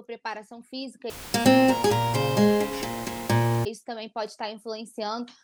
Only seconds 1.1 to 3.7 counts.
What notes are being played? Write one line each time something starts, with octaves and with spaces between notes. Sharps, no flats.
A#3
A#2 C4
A#2 A#4
G#4
A#2 A#4
C#3 C5
G#3
C#3
A#2
A#2
A#2